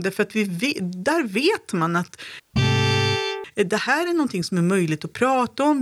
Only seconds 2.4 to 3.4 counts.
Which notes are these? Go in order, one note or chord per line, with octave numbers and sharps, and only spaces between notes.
G#2 C3 A3 G4 A4